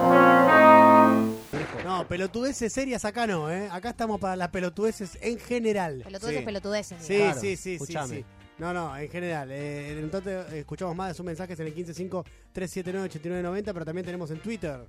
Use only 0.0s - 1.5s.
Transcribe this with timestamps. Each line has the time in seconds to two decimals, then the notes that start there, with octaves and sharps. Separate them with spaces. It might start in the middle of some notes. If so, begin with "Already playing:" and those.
Already playing: A#2 F3 C4
0.10 C#4
0.48 A2 A3 C4 D#4